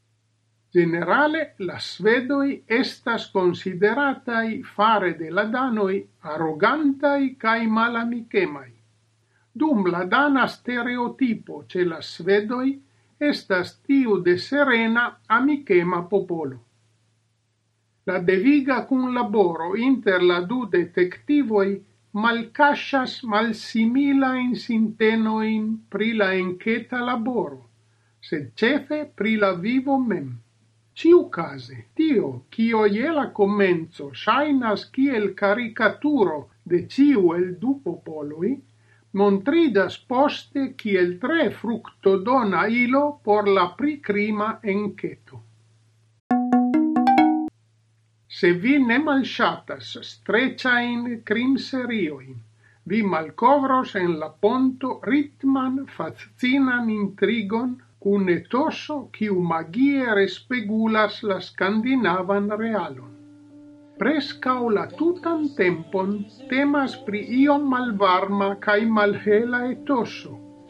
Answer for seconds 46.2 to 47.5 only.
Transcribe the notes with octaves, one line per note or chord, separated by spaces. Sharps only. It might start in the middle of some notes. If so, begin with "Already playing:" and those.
B3
B3
D#4
B3
G5
D#4 F#5